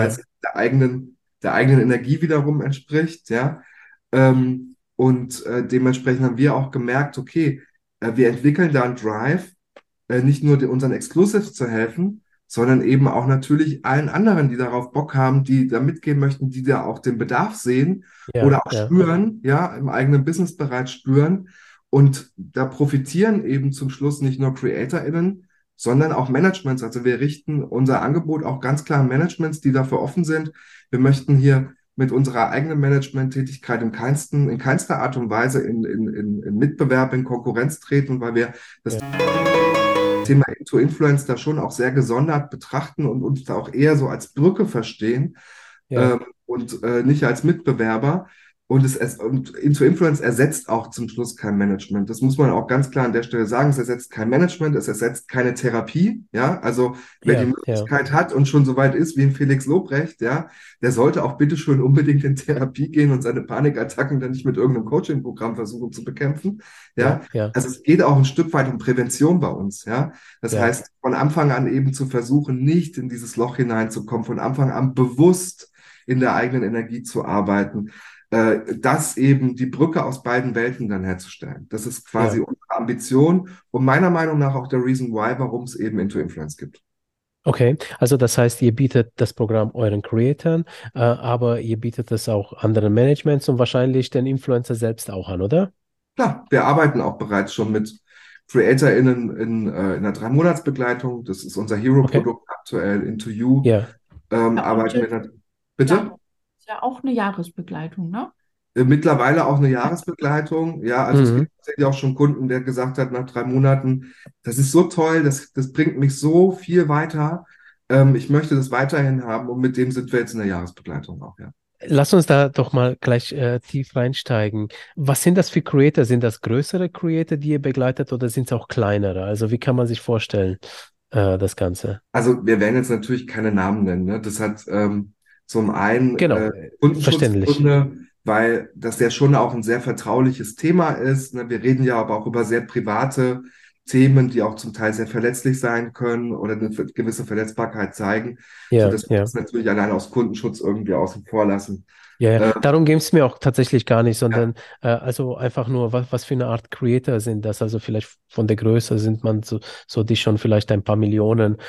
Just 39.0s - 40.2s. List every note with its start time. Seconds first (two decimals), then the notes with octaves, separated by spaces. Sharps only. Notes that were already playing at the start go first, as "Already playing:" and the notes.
Already playing: C#3
39.13 F#2
39.19 B4
39.27 C#5
39.34 E3
39.45 C#5
39.54 G#2 B4
39.74 G#2 C#5
39.95 G#2 B4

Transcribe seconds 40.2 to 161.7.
Thema Into-Influence da schon auch sehr gesondert betrachten und uns da auch eher so als Brücke verstehen ja. ähm, und äh, nicht als Mitbewerber. Und, es, und Into Influence ersetzt auch zum Schluss kein Management. Das muss man auch ganz klar an der Stelle sagen. Es ersetzt kein Management, es ersetzt keine Therapie. Ja, also wer ja, die Möglichkeit ja. hat und schon so weit ist wie ein Felix Lobrecht, ja, der sollte auch bitteschön unbedingt in Therapie gehen und seine Panikattacken dann nicht mit irgendeinem Coaching-Programm versuchen zu bekämpfen. Ja? ja, also es geht auch ein Stück weit um Prävention bei uns. Ja, das heißt, von Anfang an eben zu versuchen, nicht in dieses Loch hineinzukommen, von Anfang an bewusst in der eigenen Energie zu arbeiten äh, das eben die Brücke aus beiden Welten dann herzustellen. Das ist quasi ja. unsere Ambition und meiner Meinung nach auch der Reason why, warum es eben Into Influence gibt. Okay, also das heißt, ihr bietet das Programm euren Creatoren, äh, aber ihr bietet es auch anderen Managements und wahrscheinlich den Influencer selbst auch an, oder? Klar, wir arbeiten auch bereits schon mit CreatorInnen in, äh, in einer Drei-Monats-Begleitung. Das ist unser Hero-Produkt okay. aktuell, Into You. Ja. Ähm, arbeiten wir, bitte? Ja auch eine Jahresbegleitung, ne? Äh, mittlerweile auch eine Jahresbegleitung. Ja, also mhm. es gibt tatsächlich auch schon Kunden, der gesagt hat, nach drei Monaten, das ist so toll, das, das bringt mich so viel weiter. Ähm, ich möchte das weiterhin haben und mit dem sind wir jetzt in der Jahresbegleitung auch, ja. Lass uns da doch mal gleich äh, tief reinsteigen. Was sind das für Creator? Sind das größere Creator, die ihr begleitet oder sind es auch kleinere? Also wie kann man sich vorstellen, äh, das Ganze? Also wir werden jetzt natürlich keine Namen nennen. Ne? Das hat ähm, zum einen genau, äh, Kundenschutzgründe, weil das ja schon auch ein sehr vertrauliches Thema ist. Ne? Wir reden ja aber auch über sehr private Themen, die auch zum Teil sehr verletzlich sein können oder eine gewisse Verletzbarkeit zeigen, ja, sodass wir ja. das natürlich allein aus Kundenschutz irgendwie außen vor lassen. Ja, ja. Äh, darum ging es mir auch tatsächlich gar nicht, sondern ja. äh, also einfach nur, was, was für eine Art Creator sind das? Also vielleicht von der Größe sind man so, so die schon vielleicht ein paar Millionen